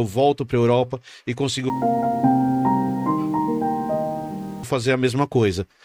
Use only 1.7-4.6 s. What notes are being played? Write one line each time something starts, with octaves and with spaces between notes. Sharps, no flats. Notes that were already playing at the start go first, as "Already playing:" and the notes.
Already playing: C3 A#5
A#3 F5
F5
C3 G5
G3 A#5
D#3 C6
A#5
A#3
G5
D#3 D#5
G3